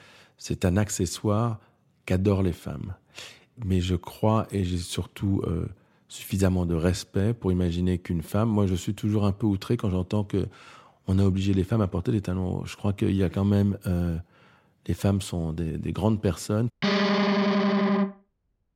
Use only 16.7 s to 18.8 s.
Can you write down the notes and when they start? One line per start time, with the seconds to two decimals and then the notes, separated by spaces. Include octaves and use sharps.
16.84 G3 G#3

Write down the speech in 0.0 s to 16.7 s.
c'est un accessoire qu'adorent les femmes. Mais je crois, et j'ai surtout euh, suffisamment de respect pour imaginer qu'une femme, moi je suis toujours un peu outré quand j'entends que on a obligé les femmes à porter des talons hauts. Je crois qu'il y a quand même, les femmes sont des, des grandes personnes.